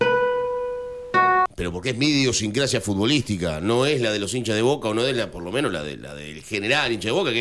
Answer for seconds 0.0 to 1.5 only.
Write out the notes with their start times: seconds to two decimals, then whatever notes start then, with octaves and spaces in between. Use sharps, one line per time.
0.01 B4
1.14 F#4